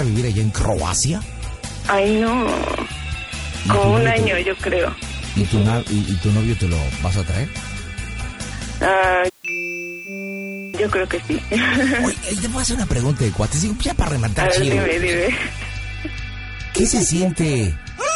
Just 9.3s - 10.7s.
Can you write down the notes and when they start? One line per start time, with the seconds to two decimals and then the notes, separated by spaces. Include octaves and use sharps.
9.45 F3 D7 E7
10.06 G3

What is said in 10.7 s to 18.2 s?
yo creo que sí. Oye, eh, te voy a hacer una pregunta de cuates, digo, ya para rematar ver, chido. dime, dime. ¿Qué se siente